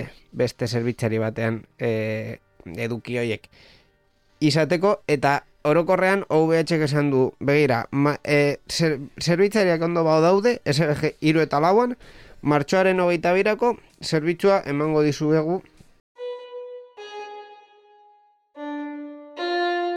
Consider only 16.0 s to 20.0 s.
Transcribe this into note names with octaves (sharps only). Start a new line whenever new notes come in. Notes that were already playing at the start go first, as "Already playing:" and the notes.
B4
G#4
D4
F4